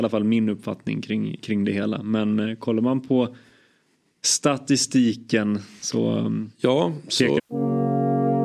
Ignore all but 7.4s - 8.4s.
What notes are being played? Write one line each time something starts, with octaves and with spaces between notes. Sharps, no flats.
C#3 F#3 A#3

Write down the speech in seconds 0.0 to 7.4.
alla fall min uppfattning kring, kring det hela. Men eh, kollar man på statistiken så um, Ja, pekar